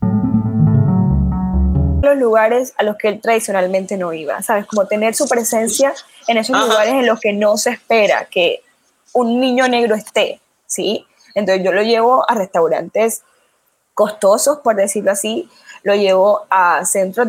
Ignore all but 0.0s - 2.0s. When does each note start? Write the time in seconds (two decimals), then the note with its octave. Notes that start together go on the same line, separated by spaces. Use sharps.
0.02 A2 F#3
0.12 G#3
0.23 A2 C4
0.34 A3
0.45 A2
0.59 D#3
0.67 A2
0.74 C#3
0.88 F#3
1.10 C#2
1.32 F#3
1.53 C#2
1.75 D#2 C#3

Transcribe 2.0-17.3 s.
los lugares a los que él tradicionalmente no iba, ¿sabes? Como tener su presencia en esos Ajá. lugares en los que no se espera que un niño negro esté, ¿sí? Entonces yo lo llevo a restaurantes costosos, por decirlo así, lo llevo a centros